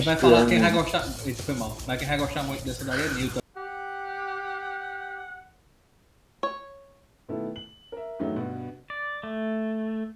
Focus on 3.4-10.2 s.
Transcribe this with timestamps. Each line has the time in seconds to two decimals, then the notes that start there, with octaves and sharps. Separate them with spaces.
3.56 G4 F#5
6.43 C#5
7.28 B2 D#3 A3 B3 E4 A4
7.56 F#7
7.92 A#4 E5
8.19 E2 G2 D#3 F#3 A3 D#4
8.36 G2 B2 F#5
8.90 D5
9.23 A3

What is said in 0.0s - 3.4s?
acho vai falar quem vai gostar. Isso foi mal. Mas quem vai gostar muito dessa daí é Nilton